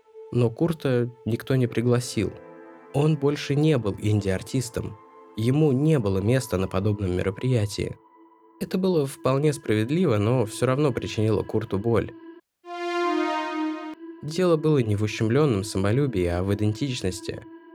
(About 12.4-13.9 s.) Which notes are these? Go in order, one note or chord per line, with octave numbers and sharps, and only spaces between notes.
F4
D#4